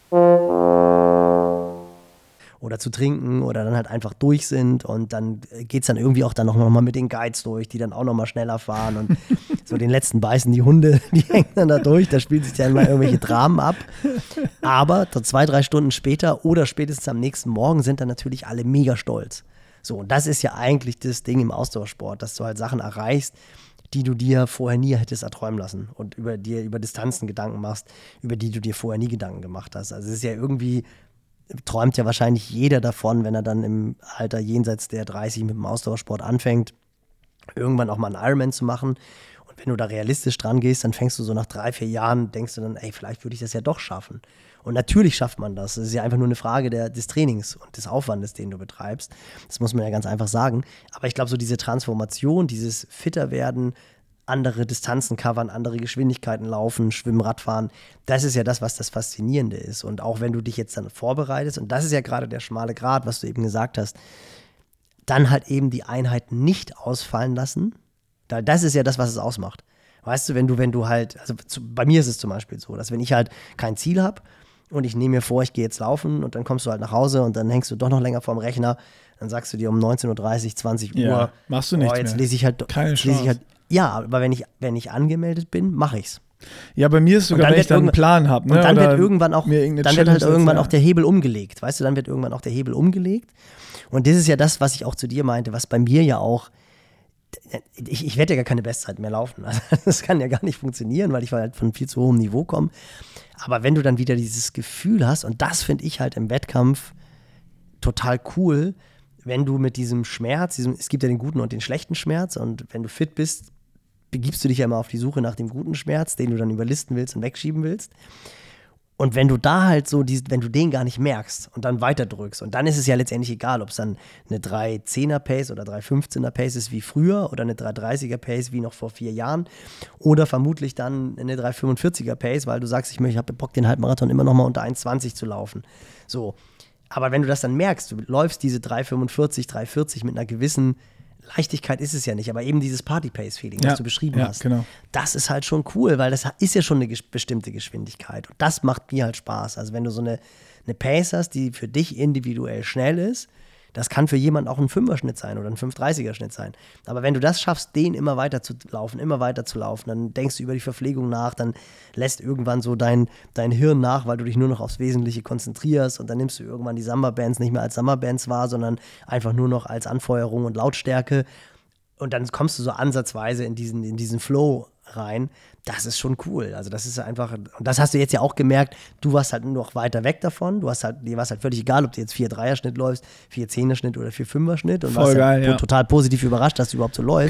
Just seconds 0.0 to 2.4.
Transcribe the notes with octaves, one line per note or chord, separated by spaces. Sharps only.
F3
F2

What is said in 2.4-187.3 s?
oder zu trinken oder dann halt einfach durch sind und dann geht es dann irgendwie auch dann noch mal mit den Guides durch, die dann auch noch mal schneller fahren und so den letzten beißen die Hunde, die hängen dann da durch, da spielt sich dann mal irgendwelche Dramen ab. Aber zwei, drei Stunden später oder spätestens am nächsten Morgen sind dann natürlich alle mega stolz. So, und das ist ja eigentlich das Ding im Ausdauersport, dass du halt Sachen erreichst, die du dir vorher nie hättest erträumen lassen und über dir über Distanzen Gedanken machst, über die du dir vorher nie Gedanken gemacht hast. Also es ist ja irgendwie träumt ja wahrscheinlich jeder davon, wenn er dann im Alter jenseits der 30 mit dem Ausdauersport anfängt, irgendwann auch mal einen Ironman zu machen. Wenn du da realistisch dran gehst, dann fängst du so nach drei, vier Jahren, denkst du dann, ey, vielleicht würde ich das ja doch schaffen. Und natürlich schafft man das. Es ist ja einfach nur eine Frage der, des Trainings und des Aufwandes, den du betreibst. Das muss man ja ganz einfach sagen. Aber ich glaube, so diese Transformation, dieses fitter werden, andere Distanzen covern, andere Geschwindigkeiten laufen, schwimmen, Radfahren. Das ist ja das, was das Faszinierende ist. Und auch wenn du dich jetzt dann vorbereitest, und das ist ja gerade der schmale Grat, was du eben gesagt hast, dann halt eben die Einheiten nicht ausfallen lassen. Das ist ja das, was es ausmacht. Weißt du, wenn du, wenn du halt, also zu, bei mir ist es zum Beispiel so, dass wenn ich halt kein Ziel habe und ich nehme mir vor, ich gehe jetzt laufen und dann kommst du halt nach Hause und dann hängst du doch noch länger vorm Rechner, dann sagst du dir um 19.30 Uhr, 20 Uhr, ja, machst du nicht. Oh, jetzt lese ich halt. Keine Chance. Ich halt, ja, aber wenn ich, wenn ich angemeldet bin, mache ich's. Ja, bei mir ist es sogar, wenn ich dann einen Plan habe. Ne? Und dann Oder wird irgendwann auch, dann wird halt irgendwann ja. auch der Hebel umgelegt. Weißt du, dann wird irgendwann auch der Hebel umgelegt. Und das ist ja das, was ich auch zu dir meinte, was bei mir ja auch ich, ich werde ja gar keine Bestzeit mehr laufen. Also, das kann ja gar nicht funktionieren, weil ich halt von viel zu hohem Niveau komme. Aber wenn du dann wieder dieses Gefühl hast, und das finde ich halt im Wettkampf total cool, wenn du mit diesem Schmerz, diesem, es gibt ja den guten und den schlechten Schmerz und wenn du fit bist, begibst du dich ja immer auf die Suche nach dem guten Schmerz, den du dann überlisten willst und wegschieben willst. Und wenn du da halt so, wenn du den gar nicht merkst und dann weiter drückst, und dann ist es ja letztendlich egal, ob es dann eine 310er Pace oder 315er Pace ist wie früher oder eine 330er Pace wie noch vor vier Jahren oder vermutlich dann eine 345er Pace, weil du sagst, ich, ich habe Bock, den Halbmarathon immer noch mal unter 1,20 zu laufen. So. Aber wenn du das dann merkst, du läufst diese 345, 340 mit einer gewissen Leichtigkeit ist es ja nicht, aber eben dieses Party-Pace-Feeling, ja, was du beschrieben ja, hast, genau. das ist halt schon cool, weil das ist ja schon eine bestimmte Geschwindigkeit. Und das macht mir halt Spaß. Also wenn du so eine, eine Pace hast, die für dich individuell schnell ist, das kann für jemanden auch ein Fünfer-Schnitt sein oder ein 530er-Schnitt sein. Aber wenn du das schaffst, den immer weiter zu laufen, immer weiter zu laufen, dann denkst du über die Verpflegung nach, dann lässt irgendwann so dein, dein Hirn nach, weil du dich nur noch aufs Wesentliche konzentrierst und dann nimmst du irgendwann die Samba-Bands nicht mehr als Samba-Bands wahr, sondern einfach nur noch als Anfeuerung und Lautstärke. Und dann kommst du so ansatzweise in diesen, in diesen Flow rein, das ist schon cool. Also das ist einfach, und das hast du jetzt ja auch gemerkt, du warst halt noch weiter weg davon. Du hast halt, dir war es halt völlig egal, ob du jetzt 4-3er-Schnitt läufst, 4-10er-Schnitt oder 4-5er-Schnitt und Voll warst geil, halt ja. total positiv überrascht, dass du überhaupt so läufst.